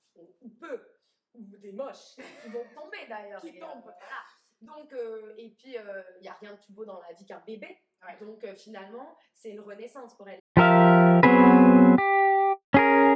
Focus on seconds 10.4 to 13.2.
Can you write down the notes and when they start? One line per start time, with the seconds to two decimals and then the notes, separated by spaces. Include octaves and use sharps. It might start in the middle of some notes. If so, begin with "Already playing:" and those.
10.57 F3 G4 A#4 E5 F5
11.23 F#3 B3 C4 G#4 B4
11.98 G4
12.74 C#4 G#4 A#4